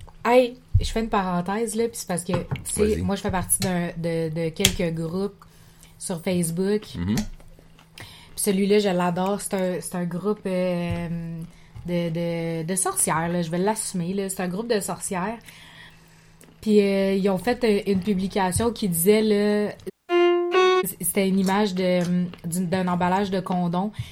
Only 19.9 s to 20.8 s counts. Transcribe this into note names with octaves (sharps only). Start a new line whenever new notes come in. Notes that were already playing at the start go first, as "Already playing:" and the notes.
F4
F#4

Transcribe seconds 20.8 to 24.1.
c'était une image d'un emballage de condom.